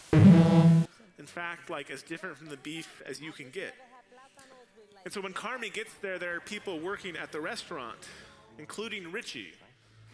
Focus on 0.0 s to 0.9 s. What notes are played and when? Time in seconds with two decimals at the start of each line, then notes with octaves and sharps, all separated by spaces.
0.13 D#3
0.19 G#2
0.24 G3
0.30 E3